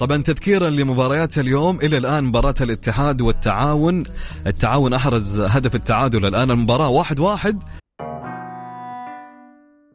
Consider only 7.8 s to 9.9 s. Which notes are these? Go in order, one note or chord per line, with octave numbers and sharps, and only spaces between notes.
D#2 C#3 D5
B2 F3 B3 D#4
D4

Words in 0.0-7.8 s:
طبعا تذكيرا لمباريات اليوم إلى الآن مباراة الاتحاد والتعاون. التعاون أحرز هدف التعادل الآن المباراة واحد واحد